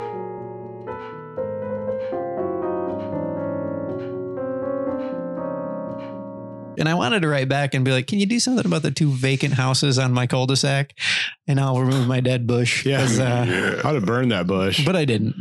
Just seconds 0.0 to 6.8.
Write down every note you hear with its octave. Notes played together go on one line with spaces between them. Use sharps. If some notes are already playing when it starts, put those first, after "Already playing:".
Already playing: A#2 G#4 A#4
F#3
A#2
A3
B3 A4 B4
D#3
G#2 A#4 C5
G#3 B4
C5
A4 B4
A3 A#4 C5
C#3 F4 G4
F#2 E4 F#4
F#3 D#4 F4
G#2 C#4 D#4
E3 C4 D4
G#2 C#4
A3
B2
F#3
B2 C4
A3 C#4
B3 C4 D4
F3
C#3 C#4 D#4
G#3
A#2
G3
A#2
B3